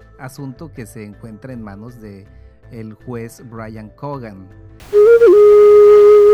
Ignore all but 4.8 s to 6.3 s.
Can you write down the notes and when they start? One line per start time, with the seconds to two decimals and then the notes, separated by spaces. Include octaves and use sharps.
4.93 G#4
5.07 A#4
5.20 A#4
5.27 F4
5.33 G#4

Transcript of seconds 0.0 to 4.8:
asunto que se encuentra en manos de juez Brian Cogan.